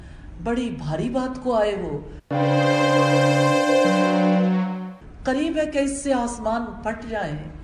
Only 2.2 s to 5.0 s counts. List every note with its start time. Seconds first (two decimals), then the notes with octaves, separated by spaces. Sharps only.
2.31 C#3 D4 B4 C5 D5 F5 G5
3.85 F#3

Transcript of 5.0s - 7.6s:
قریب ہے کہ اس سے آسمان پھٹ جائیں